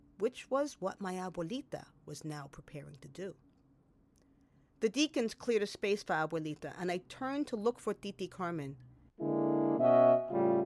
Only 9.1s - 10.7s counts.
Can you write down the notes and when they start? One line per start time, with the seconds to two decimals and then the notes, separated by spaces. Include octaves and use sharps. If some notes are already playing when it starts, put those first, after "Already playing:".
9.20 D3 G#3 A#3 D4 E4
9.78 B2 C#4 F#4 D#5 E5
10.30 A2 C#3 G3 A3 F4